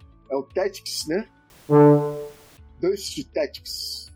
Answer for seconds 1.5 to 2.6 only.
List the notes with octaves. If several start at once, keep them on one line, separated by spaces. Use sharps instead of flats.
D3